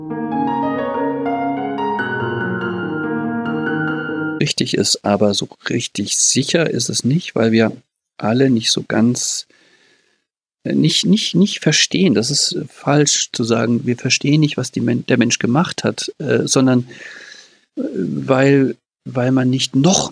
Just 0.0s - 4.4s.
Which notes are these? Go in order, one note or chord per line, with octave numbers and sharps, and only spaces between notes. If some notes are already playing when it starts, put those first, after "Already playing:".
Already playing: D#3
A#3
C#3 G#5
A#5
C#3
D#5
B3 C#5
C#3 A#4
B3
F5
C#3
G#3 F#5
G#3 A#5
B2 F#6
A#2 F6
F#3 F#6
A#2 F6
D#3
A#3
A#3
D#3 F6
D#3 F#6
B3 F6
D#3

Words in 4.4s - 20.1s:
richtig ist, aber so richtig sicher ist es nicht, weil wir alle nicht so ganz äh, nicht, nicht, nicht verstehen. Das ist falsch zu sagen, wir verstehen nicht, was die, der Mensch gemacht hat, äh, sondern äh, weil, weil man nicht noch